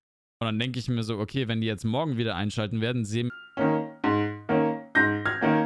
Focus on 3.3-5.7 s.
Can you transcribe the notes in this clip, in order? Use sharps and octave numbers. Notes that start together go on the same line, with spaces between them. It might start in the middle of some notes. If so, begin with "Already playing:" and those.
Already playing: F6
D#3 A#3 C#4
G#2
D#3 A#3 C#4
G#2 G6 A#6
F6 G#6
D#3 A#3 C#4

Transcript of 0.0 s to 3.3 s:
Und dann denke ich mir so, okay, wenn die jetzt morgen wieder einschalten werden, sehen